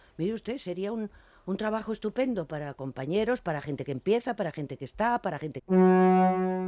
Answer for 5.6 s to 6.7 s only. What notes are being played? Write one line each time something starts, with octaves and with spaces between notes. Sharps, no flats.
F#3